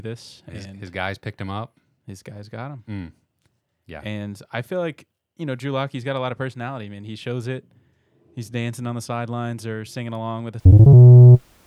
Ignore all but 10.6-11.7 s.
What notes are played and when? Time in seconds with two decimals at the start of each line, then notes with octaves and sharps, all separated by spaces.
10.65 F#2
10.72 G#2
10.79 A2
10.86 C#3
10.93 B2